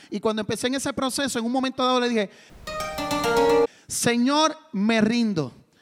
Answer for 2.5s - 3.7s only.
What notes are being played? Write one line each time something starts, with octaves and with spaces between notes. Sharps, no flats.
D#5
G5
D4
D4
A#3
C#4
D4